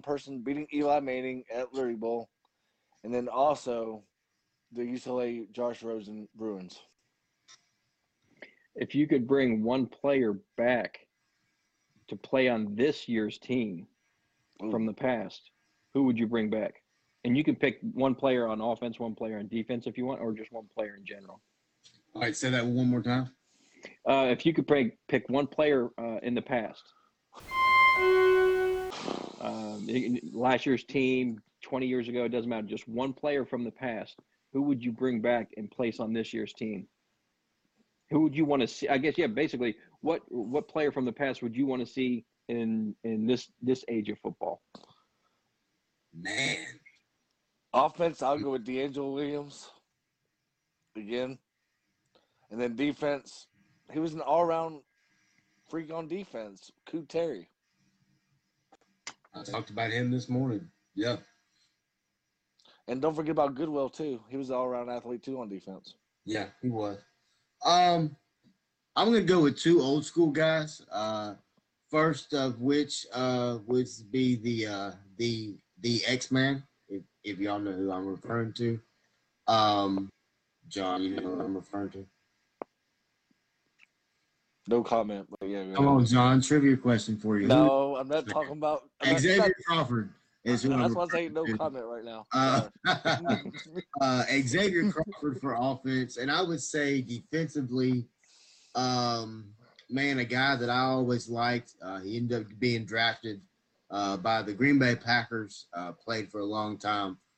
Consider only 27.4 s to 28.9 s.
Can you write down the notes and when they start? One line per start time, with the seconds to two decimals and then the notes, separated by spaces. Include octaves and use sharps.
27.51 C6
27.99 F#4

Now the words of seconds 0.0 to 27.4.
person, beating Eli Manning at Liberty Bowl, and then also the UCLA Josh Rosen Bruins. If you could bring one player back to play on this year's team from the past, who would you bring back? And you can pick one player on offense, one player on defense if you want, or just one player in general. All right, say that one more time. Uh, if you could pick pick one player uh, in the past,